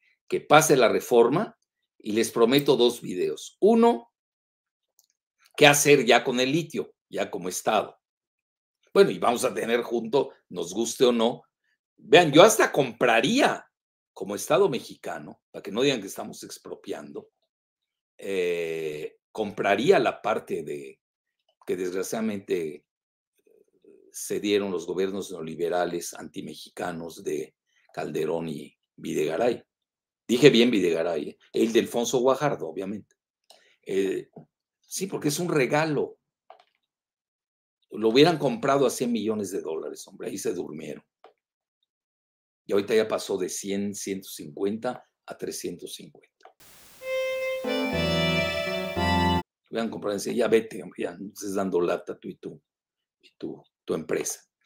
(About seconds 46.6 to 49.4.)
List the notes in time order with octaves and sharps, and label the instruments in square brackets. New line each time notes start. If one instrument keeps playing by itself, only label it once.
[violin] C5
[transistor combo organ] A3 C4 [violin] B4 D5
[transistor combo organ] E2 F#3 [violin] D5 E5
[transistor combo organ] F#3
[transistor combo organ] F2 G3 F4 [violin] A5 B5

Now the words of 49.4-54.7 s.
Hubieran comprado y ya vete, hombre, ya no estés dando lata tú y tú, y tu, tu empresa.